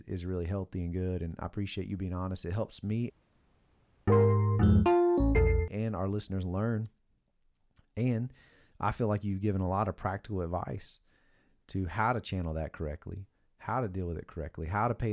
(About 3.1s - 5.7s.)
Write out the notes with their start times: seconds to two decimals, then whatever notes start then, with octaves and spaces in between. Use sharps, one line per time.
4.07 G#2 G4 A#4 C6
4.59 C2 F2 G#2 G#3
4.86 F4 A5
5.18 A1 C#4
5.35 A#1 E2 A4 C7